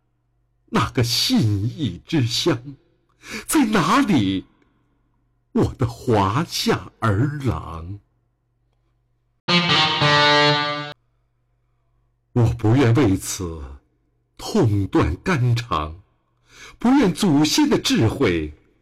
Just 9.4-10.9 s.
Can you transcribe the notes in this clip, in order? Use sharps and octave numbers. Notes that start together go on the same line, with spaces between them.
F3
D3
D#3
D3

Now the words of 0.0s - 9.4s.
那个信义之乡，在哪里？我的华夏儿郎，